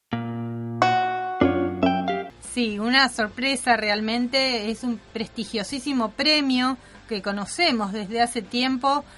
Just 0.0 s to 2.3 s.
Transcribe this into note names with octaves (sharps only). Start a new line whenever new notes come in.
A#2
F#4
F#2 D4 F4 C#5
F#2 E5 G5
G4 F5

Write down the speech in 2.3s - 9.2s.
Sí, una sorpresa realmente, es un prestigiosísimo premio que conocemos desde hace tiempo